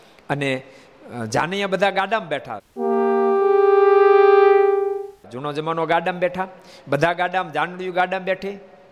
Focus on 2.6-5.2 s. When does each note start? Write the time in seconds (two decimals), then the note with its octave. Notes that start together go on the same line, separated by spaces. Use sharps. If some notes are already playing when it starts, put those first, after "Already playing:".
2.78 A#3 G4
3.42 G#4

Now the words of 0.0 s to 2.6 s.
અને જાનૈયા બધા ગાડામાં બેઠા.